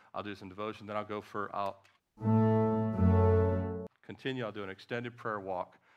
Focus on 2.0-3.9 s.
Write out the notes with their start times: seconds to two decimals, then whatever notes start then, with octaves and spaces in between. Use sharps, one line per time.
2.20 A2 A3
2.95 F#2 F#3 A3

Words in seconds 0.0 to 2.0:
I'll do some devotion. Then I'll go for I'll